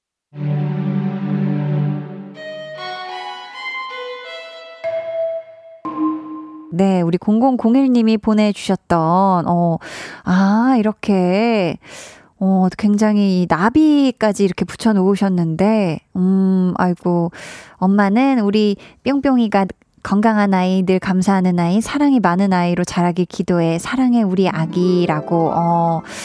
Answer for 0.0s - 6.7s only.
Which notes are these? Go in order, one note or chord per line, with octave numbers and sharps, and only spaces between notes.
D3 F#3 G3
D#5
F#4 C#6
G#5 B5
C6
B4
E5
E5
D#4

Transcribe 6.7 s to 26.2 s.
네, 우리 0001님이 보내주셨던, 어, 아, 이렇게, 어, 굉장히 나비까지 이렇게 붙여 놓으셨는데, 음, 아이고, 엄마는 우리 뿅뿅이가 건강한 아이, 늘 감사하는 아이, 사랑이 많은 아이로 자라길 기도해. 사랑해 우리 아기라고 어